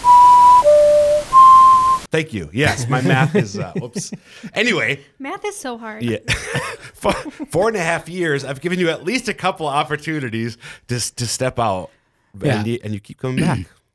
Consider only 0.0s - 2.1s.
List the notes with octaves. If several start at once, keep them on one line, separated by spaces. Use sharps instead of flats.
B5
D5
C6